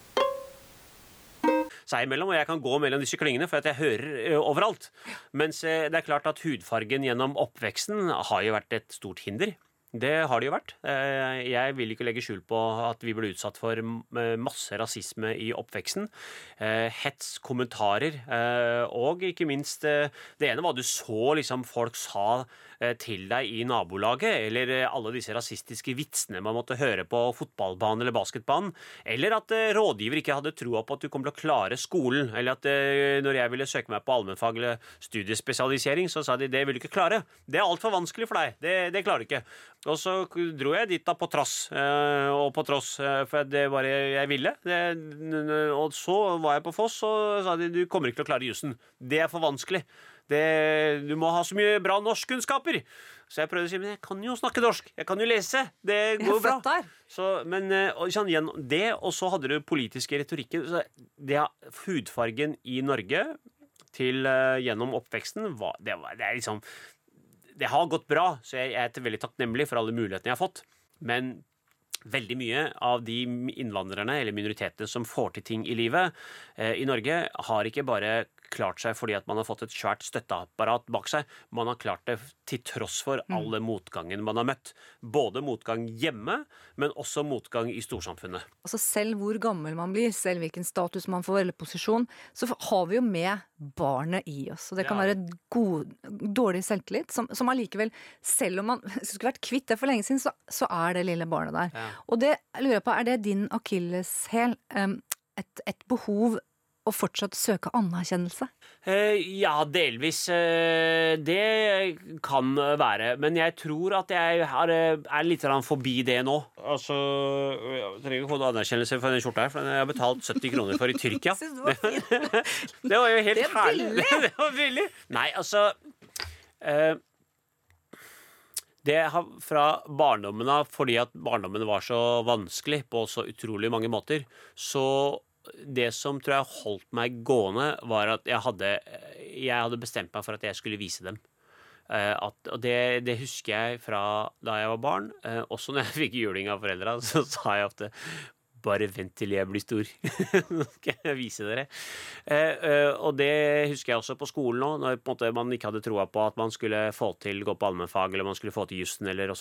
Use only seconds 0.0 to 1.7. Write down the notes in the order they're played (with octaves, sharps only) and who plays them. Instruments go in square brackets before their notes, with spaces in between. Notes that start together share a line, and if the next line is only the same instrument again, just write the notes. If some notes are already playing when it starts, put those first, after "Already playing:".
[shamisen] C5 C#5
[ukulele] D#4 C5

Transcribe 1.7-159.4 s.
seg imellom. Og jeg kan gå mellom disse klyngene for at jeg hører overalt. Mens det er klart at hudfargen gjennom oppveksten har jo vært et stort hinder. Det har det jo vært. Eh, Jeg vil ikke legge skjul på at vi ble utsatt for masse rasisme i oppveksten. Eh, Hets, kommentarer, eh, og ikke minst eh, Det ene var du så liksom folk sa eh, til deg i nabolaget, eller eh, alle disse rasistiske vitsene man måtte høre på fotballbanen eller basketbanen, eller at eh, rådgiver ikke hadde troa på at du kom til å klare skolen, eller at eh, når jeg ville søke meg på allmennfag studiespesialisering, så sa de det vil du ikke klare. Det er altfor vanskelig for deg. Det, det klarer du ikke. Og så dro jeg dit da på trass, eh, og på tross, eh, for det var det jeg ville. Det, og så var jeg på Foss, og sa de du kommer ikke til å klare jussen. Det er for vanskelig. Det, du må ha så mye bra norskkunnskaper. Så jeg prøvde å si men jeg kan jo snakke norsk. Jeg kan jo lese. Det går bra. der. Så, men eh, og sånn, det, og så hadde du politiske retorikken. Så det, hudfargen i Norge til, gjennom oppveksten, var, det, var, det er liksom det har gått bra, så jeg jeg er veldig takknemlig for alle mulighetene jeg har fått. Men veldig mye av de innvandrerne eller minoritetene som får til ting i livet eh, i Norge, har ikke bare klart seg fordi at man har fått et svært støtteapparat bak seg. Man har klart det til tross for alle motgangen man har møtt. Både motgang hjemme, men også motgang i storsamfunnet. Altså Selv hvor gammel man blir, selv hvilken status man får eller posisjon, så har vi jo med barnet i oss. Og det kan Ja. være god, dårlig selvtillit, som, som allikevel, selv om man skulle vært kvitt det for lenge siden, så, så er det lille barnet der. Ja. Og det lurer jeg på, er det din akilleshæl? et, et behov å fortsatt søke anerkjennelse? Eh, ja, delvis. eh, det kan være. Men jeg tror at jeg har, eh, er litt forbi det nå. Altså, Jeg trenger ikke få anerkjennelse for den skjorta her, for den har jeg betalt 70 kroner for i Tyrkia. Det var fint. Det var jo helt er herlig. Det var billig. Nei, altså eh, Det har fra barndommen av, fordi at barndommen var så vanskelig på så utrolig mange måter, så det som tror jeg holdt meg gående, var at jeg hadde, jeg hadde bestemt meg for at jeg skulle vise dem. Eh, at, og det, det husker jeg fra da jeg var barn. Eh, også når jeg fikk juling av foreldra, så sa jeg ofte bare vent til jeg blir stor. Nå skal jeg vise dere. Eh, eh, og det husker jeg også på skolen nå, når måte, man ikke hadde troa på at man skulle få til gå på allmennfag, eller man skulle få til jussen, eller osv.